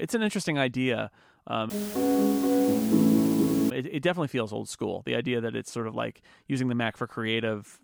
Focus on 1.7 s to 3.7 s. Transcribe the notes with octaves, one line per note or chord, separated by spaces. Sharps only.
G#3
C#4 F#4 B4
G#3
C#4 F#4 B4
A2
E3 A3 C#4
A2
E3 A3 C#4